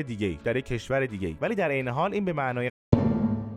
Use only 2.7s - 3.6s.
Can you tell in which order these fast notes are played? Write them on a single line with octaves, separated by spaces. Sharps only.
G#2 A3 A#3